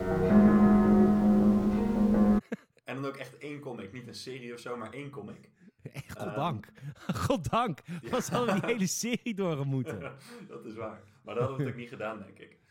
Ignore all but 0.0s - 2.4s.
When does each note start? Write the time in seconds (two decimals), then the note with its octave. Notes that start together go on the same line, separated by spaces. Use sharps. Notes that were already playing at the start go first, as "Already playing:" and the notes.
Already playing: F#2
0.11 D#3
0.30 G#2
0.48 G#2
0.66 F#3
0.85 G#2
1.03 F#3
1.22 G#2
1.40 G#2
1.59 G#2
1.77 A#3
1.96 G#2
2.14 G#2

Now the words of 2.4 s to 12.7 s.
en dan ook echt één comic. Niet een serie of zo, maar één comic. Echt, goddank. goddank. We zouden die hele serie door moeten. dat is waar. Maar dat hadden we natuurlijk niet gedaan, denk ik.